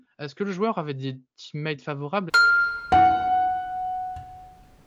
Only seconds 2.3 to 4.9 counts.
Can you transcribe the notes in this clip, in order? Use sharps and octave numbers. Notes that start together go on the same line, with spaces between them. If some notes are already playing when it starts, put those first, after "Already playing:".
F6
F#5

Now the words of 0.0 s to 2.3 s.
est-ce que le joueur avait des teammates favorables?